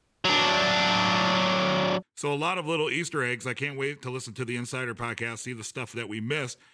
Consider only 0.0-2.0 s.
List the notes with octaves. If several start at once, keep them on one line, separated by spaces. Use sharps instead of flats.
F#3 D4